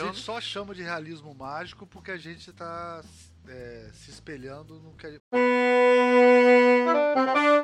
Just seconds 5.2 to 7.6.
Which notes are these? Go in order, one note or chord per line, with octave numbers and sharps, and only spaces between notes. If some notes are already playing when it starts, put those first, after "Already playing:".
B3
E4
D4
C4
C4
D4